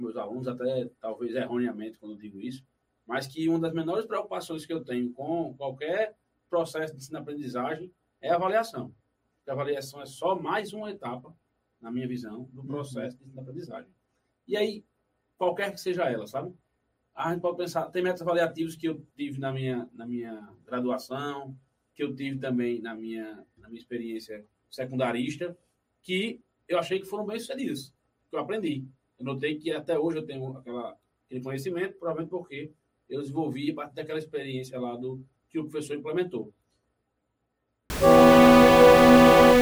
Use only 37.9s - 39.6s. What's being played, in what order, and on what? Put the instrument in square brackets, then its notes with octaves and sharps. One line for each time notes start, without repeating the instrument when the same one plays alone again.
[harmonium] E3 G4 C#5 [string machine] B3